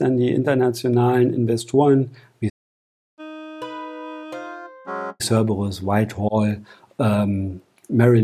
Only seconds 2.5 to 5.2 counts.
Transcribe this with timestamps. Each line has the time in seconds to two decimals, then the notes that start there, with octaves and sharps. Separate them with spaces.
3.19 D#4
3.62 B4
4.32 F4 C5
4.87 F#3 G#3 C#4